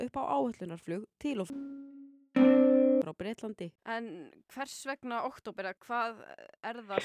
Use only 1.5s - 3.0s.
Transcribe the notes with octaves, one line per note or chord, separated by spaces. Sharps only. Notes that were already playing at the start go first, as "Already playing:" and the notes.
Already playing: C#4
C4 D4